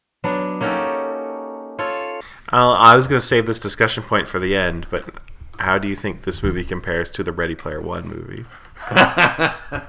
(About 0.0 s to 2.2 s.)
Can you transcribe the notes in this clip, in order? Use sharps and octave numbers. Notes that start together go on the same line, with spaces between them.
F#3 B3 D4
A#3 C#4 D#4 F#4 G4 A4
F4 A4 C#5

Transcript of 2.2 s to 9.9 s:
I'll, I was going to save this discussion point for the end, but how do you think this movie compares to the Ready Player One movie?